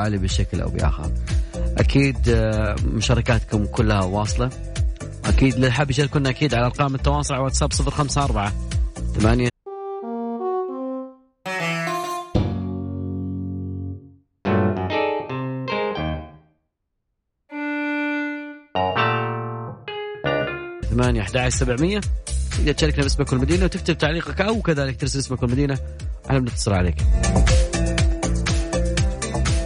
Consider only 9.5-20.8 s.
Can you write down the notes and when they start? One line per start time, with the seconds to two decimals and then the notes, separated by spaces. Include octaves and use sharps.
9.67 G4
10.03 A#3
10.40 F#4
10.69 C4
11.46 F#3
11.60 E3
11.87 F4
12.04 F4
12.35 F#2 C#3 F#3 A#3
14.45 G2 A#2 F#3 A3
14.77 F#2
14.90 D#4 G#4 A4 D5
15.29 C3
15.68 G#3 A#4 C5
15.95 D#2 G5
17.50 D4
18.75 F#2 A#5
18.96 A#2 A3 G4 F#5 A5 A#5
19.88 G#4
20.24 C#2 D4 A#5
20.47 F4